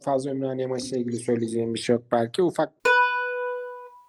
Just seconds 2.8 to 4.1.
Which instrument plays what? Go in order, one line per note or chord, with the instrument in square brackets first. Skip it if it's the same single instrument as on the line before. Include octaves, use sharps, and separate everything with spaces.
[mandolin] B4